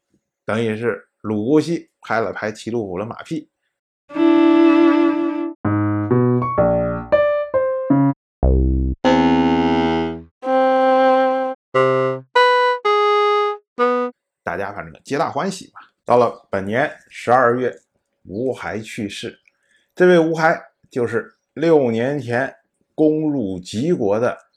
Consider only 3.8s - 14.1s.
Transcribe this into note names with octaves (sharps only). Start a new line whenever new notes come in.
D4 E4
G#2
B2
C#6
A#1
D5
C5
C#3
C2
E2 C4
C4
C3
B4
G#4
B3